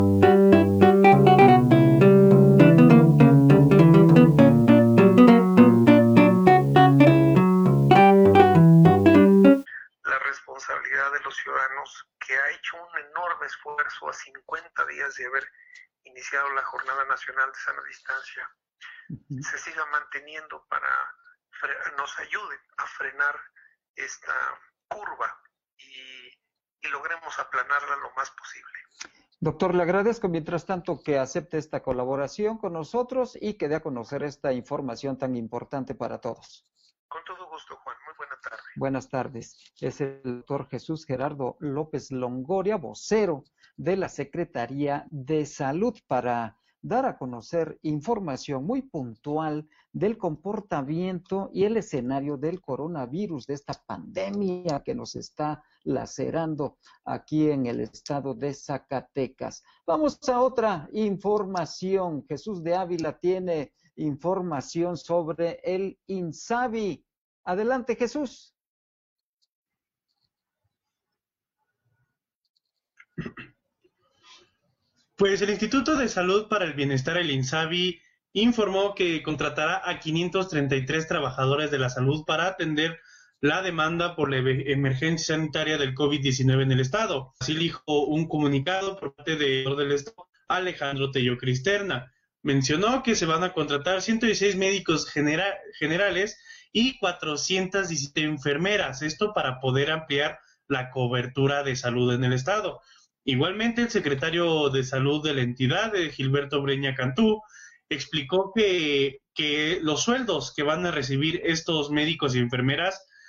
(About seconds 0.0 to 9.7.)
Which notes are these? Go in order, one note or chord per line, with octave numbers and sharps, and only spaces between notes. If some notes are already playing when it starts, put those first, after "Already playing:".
Already playing: G2
G3 F#4
G2 E4
G3 F#4
G4
C#2
F#4
B2 G4
F#4
C#2 E4
G3
C#2
E3 D4
B3
D2 A#3
C#3 A#3
D2 G3
G3
E3
G3
D2
B3
A#2 C#4
A#2 D4
F#3 G3
B3
F#3 A#3
A#2 B3
A#2 D4
F#3 D4
C#2 F#4
C#3 F#4
D4
C#2 E4
F#3
C#2
F#4
G3 G4
G2
G4
F#4
E3
G2 F#4
E4
G3 D4
C#4